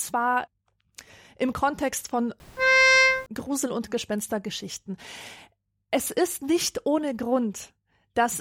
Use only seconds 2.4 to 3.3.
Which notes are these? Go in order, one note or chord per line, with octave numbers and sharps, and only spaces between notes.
C5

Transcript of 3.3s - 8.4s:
Grusel- und Gespenstergeschichten. Es ist nicht ohne Grund, dass